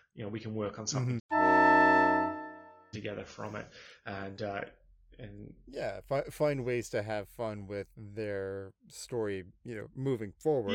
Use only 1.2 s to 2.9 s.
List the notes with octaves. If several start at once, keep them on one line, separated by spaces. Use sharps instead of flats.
F#2 D#4 E5 A5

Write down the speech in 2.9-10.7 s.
together from it. And, uh, and yeah fi- find ways to have fun with their story you know moving forward